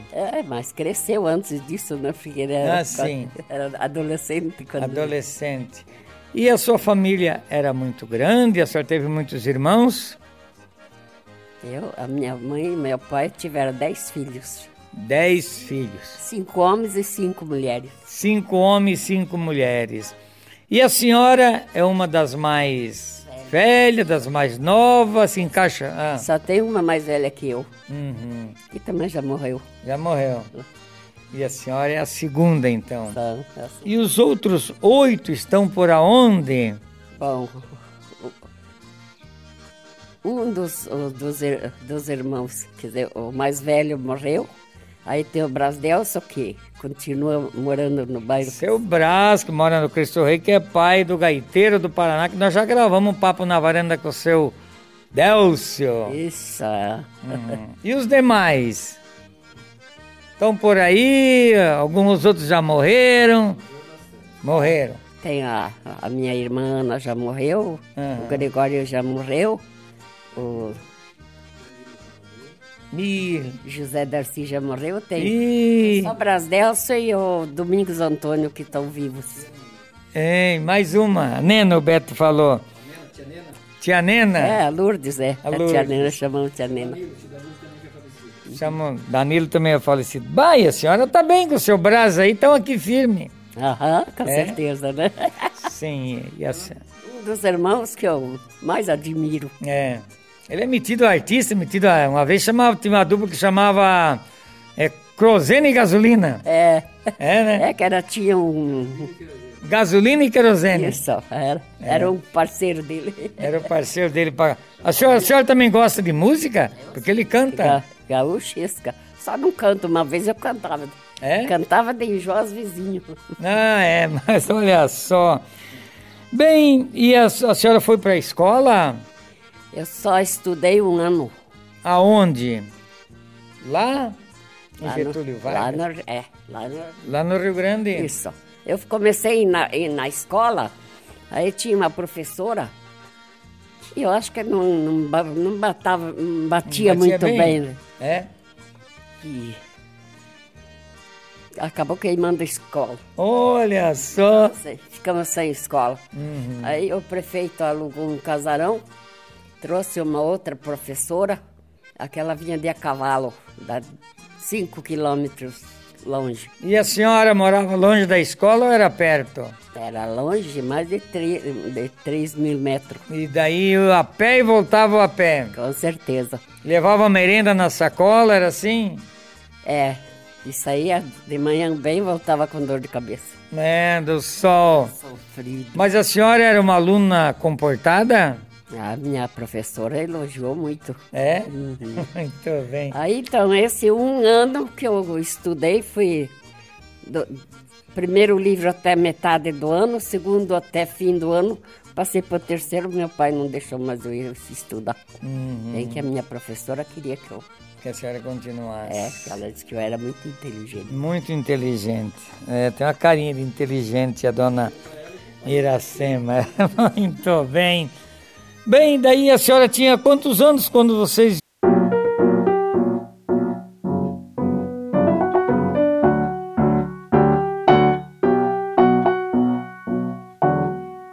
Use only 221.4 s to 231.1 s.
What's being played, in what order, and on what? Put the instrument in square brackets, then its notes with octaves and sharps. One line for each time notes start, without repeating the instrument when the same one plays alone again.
[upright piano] B1 A#2 F#3 G4
A#4
A#4
B1 A#2 F#3 A#4
G4
B1 A#2 F#3
B1 A#2 F#3
G1 F#2 C#3
G1 F#2 C#3 B3 B4
G1 F#2 C#3 D4 D5
E4 E5
F#4 F#5
F#4 F#5
G1 F#2 C#3 B3 B4
D4 D5
D2 D3 F#3 F#4 F#5
D2 D3 F#3
D2 D3 F#3 G4 G5
D2 D3 F#3 F#4 F#5
B1 B2 F#3 G4 G5
B1 B2 F#3 F#4 F#5
F#4 F#5
B1 B2 F#3
B1 B2 F#3
E1 E2 D3 F#3 F#4 F#5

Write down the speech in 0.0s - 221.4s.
É, mas cresceu antes disso, né? Porque era, Ah, sim. era adolescente quando Adolescente. E a sua família era muito grande? A senhora teve muitos irmãos? eu, a minha mãe e meu pai tiveram dez filhos. Dez filhos. Cinco homens e cinco mulheres. Cinco homens e cinco mulheres. E a senhora é uma das mais velhas, das mais novas, se encaixa. Ah, Só tem uma mais velha que eu, uhum, que também já morreu. já morreu. E a senhora é a segunda, então. Então, assim, E os outros oito estão por aonde? Bom, um dos, dos, ir- dos irmãos, quer dizer, o mais velho morreu, Aí tem o Brasdelso, que continua morando no bairro. Seu Brás, que mora no Cristo Rei, que é pai do gaiteiro do Paraná, que nós já gravamos um papo na varanda com o seu Delcio. Isso. Uhum. E os demais? Estão por aí, alguns outros já morreram. Morreram. Tem a, a minha irmã, ela já morreu, Uhum. o Gregório já morreu, o Mir. José Darcy já morreu, tem Ih, só Brasdelso e o Domingos Antônio que estão vivos. Ei, mais uma. A Nena, o Beto falou. Tia Nena? É, a Lourdes, é. A A, Lourdes. tia Nena, chamamos tia Nena. Chama, Danilo também é falecido. Vai, a senhora tá bem com o seu braço aí, estão aqui firme. Aham, com É? certeza, né? Sim, e a se- Um dos irmãos que eu mais admiro. é. Ele é metido artista, metido a, uma vez chamava, tinha uma dupla que chamava é, Crozena e Gasolina. É, É, né? é que era, tinha um... Gasolina e querosene. Isso, era, É. era um parceiro dele. Era o parceiro dele. Pra... A, senhora, a senhora também gosta de música? Porque ele canta. Ga, gaúchesca. Só não canto, uma vez eu cantava. É? Cantava de enjoar os vizinhos. Ah, é, mas olha só. Bem, e a, a senhora foi para a escola? Eu só estudei um ano. Aonde? Lá? Em Lá Getúlio no, lá Vargas? no, É, lá no... Lá no Rio Grande? Isso. Eu comecei na, na escola, aí tinha uma professora, e eu acho que não, não, não batava, não batia, muito bem. né? É? E acabou queimando a escola. Olha só. Ficamos sem escola. Uhum. Aí o prefeito alugou um casarão, trouxe uma outra professora, aquela vinha de a cavalo, da 5 quilômetros longe. E a senhora morava longe da escola ou era perto? Era longe, mais de 3, de 3 mil metros, E daí eu a pé e voltava a pé. com certeza. Levava merenda na sacola, era assim? É, e saía de manhã bem voltava com dor de cabeça. É, do sol. Sofrido. Mas a senhora era uma aluna comportada? A minha professora elogiou muito. É? Uhum. Muito bem. Aí então, esse um ano que eu estudei, fui do primeiro livro até metade do ano, segundo até fim do ano, passei para o terceiro, meu pai não deixou mais eu ir estudar. Uhum. Bem que a minha professora queria que eu... Que a senhora continuasse. É, ela disse que eu era muito inteligente. Muito inteligente. É, tem uma carinha de inteligente a dona Iracema. Muito bem. Bem, daí a senhora tinha quantos anos quando vocês